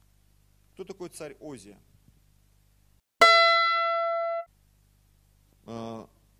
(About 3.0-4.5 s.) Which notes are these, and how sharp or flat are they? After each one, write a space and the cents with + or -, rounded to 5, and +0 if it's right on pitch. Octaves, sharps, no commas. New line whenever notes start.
E5 +35